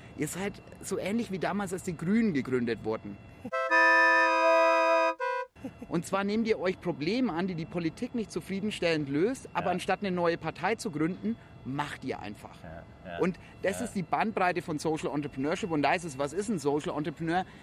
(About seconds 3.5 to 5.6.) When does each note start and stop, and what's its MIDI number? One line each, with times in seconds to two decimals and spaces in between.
3.53 3.67 72
3.53 3.67 76
3.71 5.09 64
3.71 5.09 72
3.71 5.09 87
3.71 4.25 93
4.43 5.09 76
5.20 5.41 71
5.20 5.41 72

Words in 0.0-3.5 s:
ihr seid so ähnlich wie damals, als die Grünen gegründet wurden.